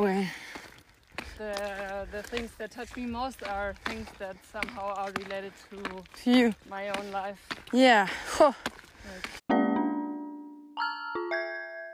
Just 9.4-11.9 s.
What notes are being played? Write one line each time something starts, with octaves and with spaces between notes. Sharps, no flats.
G#3 A#3 C#4 G4 D5
D4
A5 A#5 E6 F6
F4
E5 G6 G#6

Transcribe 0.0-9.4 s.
ouais. The the things that touch me most are things that somehow are related to To you. my own life. Yeah. Oh, Like,